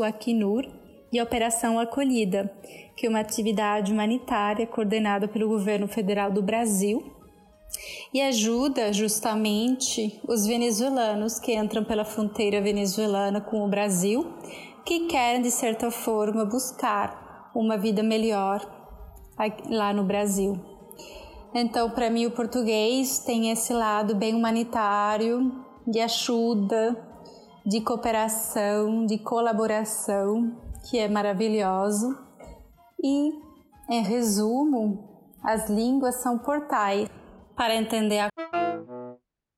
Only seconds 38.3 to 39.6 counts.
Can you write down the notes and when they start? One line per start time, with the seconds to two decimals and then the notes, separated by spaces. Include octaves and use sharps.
38.38 E4
38.54 A2 E3 F4
38.86 B2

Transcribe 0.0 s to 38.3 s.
o Acnur, e a Operação Acolhida, que é uma atividade humanitária coordenada pelo governo federal do Brasil e ajuda justamente os venezuelanos que entram pela fronteira venezuelana com o Brasil que querem, de certa forma, buscar uma vida melhor lá no Brasil. Então, para mim, o português tem esse lado bem humanitário, de ajuda, de cooperação, de colaboração, que é maravilhoso. E, em resumo, as línguas são portais para entender a